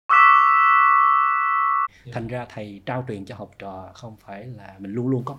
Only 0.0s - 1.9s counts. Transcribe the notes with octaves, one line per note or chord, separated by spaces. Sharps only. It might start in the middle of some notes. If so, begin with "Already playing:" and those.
C#6 D6 E6 F#6 B6 E7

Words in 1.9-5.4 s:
Thành ra thầy trao truyền cho học trò không phải là mình luôn luôn có